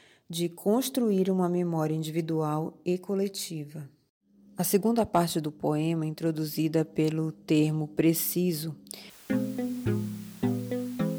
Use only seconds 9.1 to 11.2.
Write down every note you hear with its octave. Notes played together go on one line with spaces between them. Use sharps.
B2 G#3 C4
B3
A2 F3 G#3
A#2 G3 B3
B3
E3 G#3 C4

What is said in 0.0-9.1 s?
de construir uma memória individual e coletiva. A segunda parte do poema, introduzida pelo termo preciso,